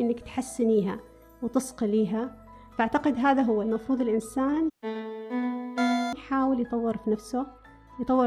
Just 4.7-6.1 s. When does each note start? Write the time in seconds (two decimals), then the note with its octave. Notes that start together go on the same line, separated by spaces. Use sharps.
4.83 A3
5.30 B3
5.77 B3 F5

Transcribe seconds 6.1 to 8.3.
يحاول يطور في نفسه يطور